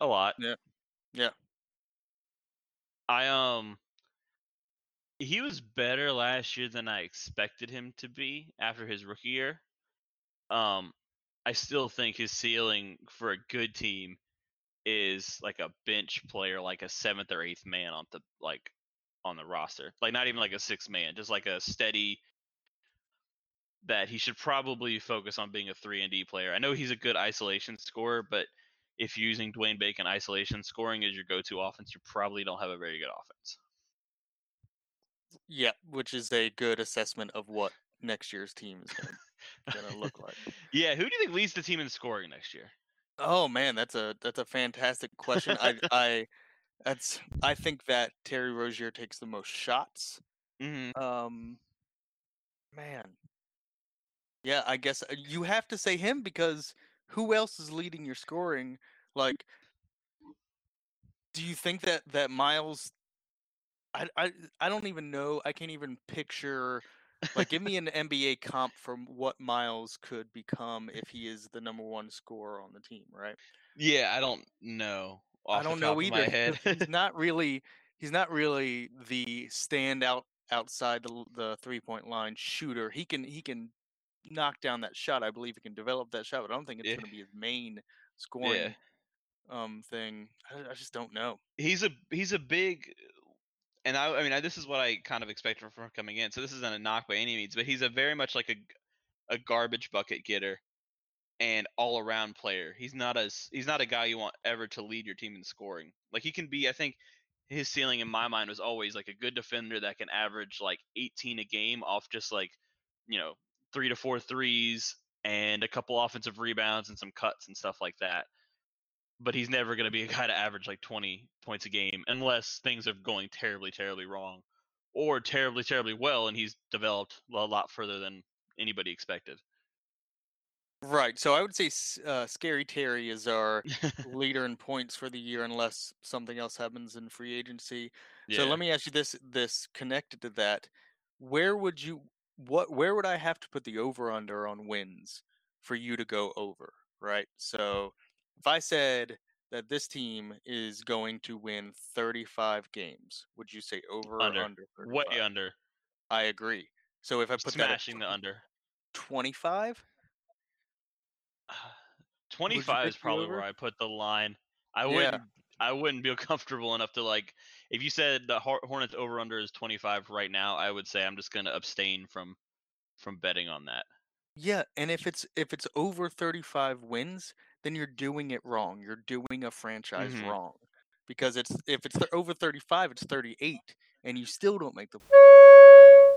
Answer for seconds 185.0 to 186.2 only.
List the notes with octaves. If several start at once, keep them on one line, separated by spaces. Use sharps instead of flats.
C#5